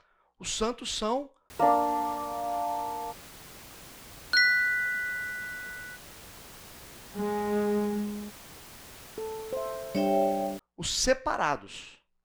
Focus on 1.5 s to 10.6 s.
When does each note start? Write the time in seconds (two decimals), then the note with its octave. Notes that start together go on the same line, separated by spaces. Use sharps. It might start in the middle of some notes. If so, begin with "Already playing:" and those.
1.59 A#3 D4
4.33 F#6 B6
7.16 G#3
9.18 A4
9.53 C5 E5
9.95 G3 D4 C#5 E5 G5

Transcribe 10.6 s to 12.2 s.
os separados.